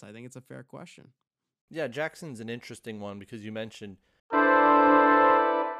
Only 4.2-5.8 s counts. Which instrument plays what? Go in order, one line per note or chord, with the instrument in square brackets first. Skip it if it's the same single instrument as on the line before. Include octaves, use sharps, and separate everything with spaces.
[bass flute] D4 [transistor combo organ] E4 B4 D5 [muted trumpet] A4 [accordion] C5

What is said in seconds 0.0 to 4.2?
I think it's a fair question. Yeah, Jackson's an interesting one because you mentioned,